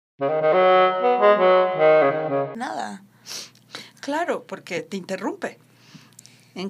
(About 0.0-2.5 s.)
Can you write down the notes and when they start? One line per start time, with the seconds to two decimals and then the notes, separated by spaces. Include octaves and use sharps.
0.21 C#3
0.29 D#3
0.42 D#3
0.53 F#3
1.02 B3
1.20 G#3
1.38 F#3
1.75 D#3
2.02 C#3
2.12 D#3
2.29 C#3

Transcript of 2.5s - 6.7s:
nada. Claro, porque te interrumpe. En